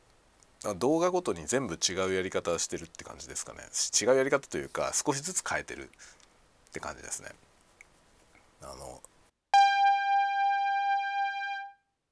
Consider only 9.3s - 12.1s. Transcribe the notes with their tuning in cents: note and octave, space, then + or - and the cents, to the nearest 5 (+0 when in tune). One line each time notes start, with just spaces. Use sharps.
G5 +25